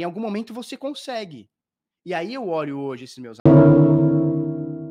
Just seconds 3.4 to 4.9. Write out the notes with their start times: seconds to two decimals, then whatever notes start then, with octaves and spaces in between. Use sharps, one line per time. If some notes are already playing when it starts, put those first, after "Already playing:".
3.46 D3 D#3 C4 E4 A#4 C#5